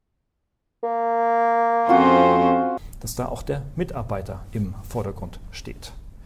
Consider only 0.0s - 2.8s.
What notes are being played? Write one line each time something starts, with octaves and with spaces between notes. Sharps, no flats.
A#3
F2 C4 C#4 F4 F#4 C5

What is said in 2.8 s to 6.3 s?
dass da auch der Mitarbeiter im Vordergrund steht.